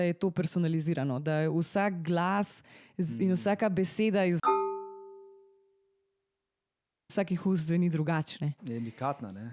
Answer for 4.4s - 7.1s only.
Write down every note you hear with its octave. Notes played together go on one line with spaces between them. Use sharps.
G4 A5 D#6 E6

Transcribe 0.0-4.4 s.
je to personalizirano, da je vsak glas in vsaka beseda iz